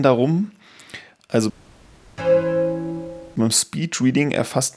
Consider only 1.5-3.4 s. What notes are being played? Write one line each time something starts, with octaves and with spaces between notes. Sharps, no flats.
E3 C#4 C5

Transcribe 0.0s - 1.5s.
darum? Also